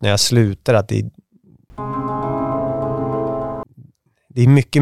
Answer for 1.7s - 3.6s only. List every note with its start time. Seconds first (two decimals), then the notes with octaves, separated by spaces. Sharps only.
1.78 C3 G#3
1.89 C#3 C4
1.98 C3
2.08 C#3 G#3
2.19 C3 E3
2.29 C#3
2.38 C3 C4
2.49 A2 C#3
2.59 C3
2.68 C#3 E3
2.81 C3 G#3
2.90 C#3
2.97 C3 C4
3.12 A2
3.27 A2
3.41 G#3